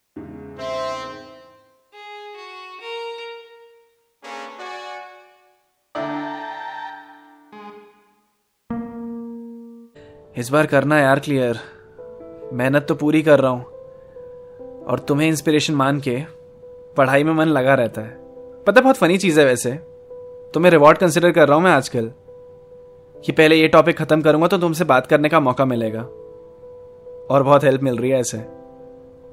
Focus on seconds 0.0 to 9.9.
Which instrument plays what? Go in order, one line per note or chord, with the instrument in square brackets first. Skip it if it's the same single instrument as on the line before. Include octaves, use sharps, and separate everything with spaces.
[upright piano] E2 G#2 C#3
[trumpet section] C4 [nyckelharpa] C5 [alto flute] E5
[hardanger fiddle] G#4
F#4
A#4
[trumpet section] A#3 C#4 D4 G#4 A4 B4
F#4 D5 G#5
[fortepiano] D3 E4 D5 [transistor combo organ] G5 A5 A#5
[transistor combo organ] G#3
[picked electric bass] A#3